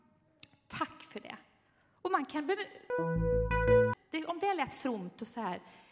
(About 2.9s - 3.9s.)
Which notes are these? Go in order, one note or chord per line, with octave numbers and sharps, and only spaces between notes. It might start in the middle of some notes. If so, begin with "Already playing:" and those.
Already playing: B4
E3
A1
A1
A1 B4
A2 B4